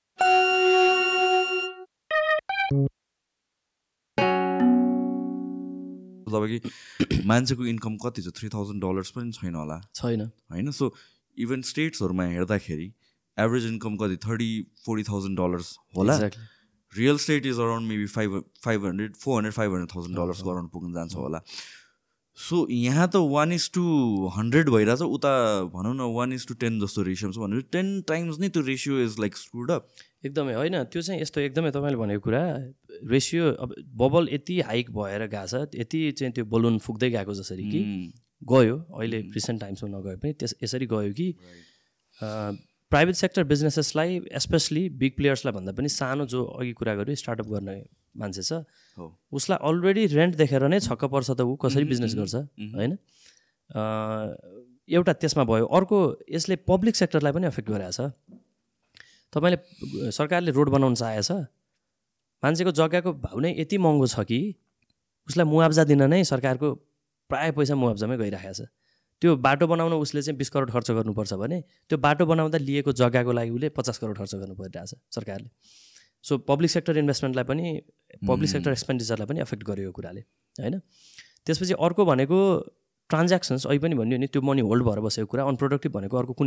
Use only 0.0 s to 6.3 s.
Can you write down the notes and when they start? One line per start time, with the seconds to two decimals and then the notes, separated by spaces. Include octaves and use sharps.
0.21 F#4 F#5 F6
2.11 D#5
2.49 G5
2.71 C#3
4.18 F#3 C#4
4.60 B3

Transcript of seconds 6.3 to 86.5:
छ। जब कि मान्छेको इन्कम कति छ? थ्री थाउजन्ड डलर्स पनि छैन होला। छैन। होइन सो इभन स्टेट्सहरूमा हेर्दाखेरि एभरेज इन्कम कति? थर्टी फोर्टी थाउजन्ड डलर्स होला. Real estate is around maybe five five hundred four hundred five hundred thousand डलर्सको around पुग्न जान्छ होला। सो यहाँ त वान इज टू हन्ड्रेड भइरहेछ उता भनौँ न वान इज टू टेन जस्तो रेसियो छ भने टेन टाइम्स नै त्यो ratio is like screwed up एकदमै होइन त्यो चाहिँ यस्तो एकदमै तपाईँले भनेको कुरा रेसियो अब बबल यति हाइक भएर गएको छ यति चाहिँ त्यो बलुन फुक्दै गएको जसरी कि गयो अहिले रिसेन्ट टाइम्समा नगए पनि त्यस यसरी गयो कि प्राइभेट सेक्टर बिजनेसेसलाई स्पेसली बिग प्लेयर्सलाई भन्दा पनि सानो जो अघि कुरा गर्यो स्टार्टअप गर्ने मान्छे छ हो। उसलाई अलरेडी रेन्ट देखेर नै छक्क पर्छ त ऊ कसरी बिजनेस गर्छ होइन? एउटा त्यसमा भयो अर्को यसले पब्लिक सेक्टरलाई पनि एफेक्ट छ। तपाईँले सरकारले रोड बनाउन चाहेछ मान्छेको जग्गाको भाउ नै यति महँगो छ कि उसलाई मुआवजा दिन नै सरकारको प्राय पैसा मुआवजामै गइरहेको छ। त्यो बाटो बनाउन उसले चाहिँ बिस करोड खर्च गर्नुपर्छ भने त्यो बाटो बनाउँदा लिएको जग्गाको लागि उसले पचास करोड खर्च गर्नु परिरहेछ सरकारले। सो पब्लिक सेक्टर इन्भेस्टमेन्टलाई पनि पब्लिक सेक्टर एक्सपेन्डिचरलाई पनि एफेक्ट गर्यो यो कुराले होइन? त्यसपछि अर्को भनेको ट्रान्ज्याक्सन्स अहिले पनि भन्यो नि त्यो मनी होल्ड भएर बसेको कुरा अनप्रोडक्टिभ भनेको अर्को कुन